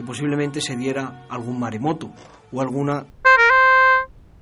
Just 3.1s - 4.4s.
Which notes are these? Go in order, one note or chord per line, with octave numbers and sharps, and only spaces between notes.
C5
A#4
C5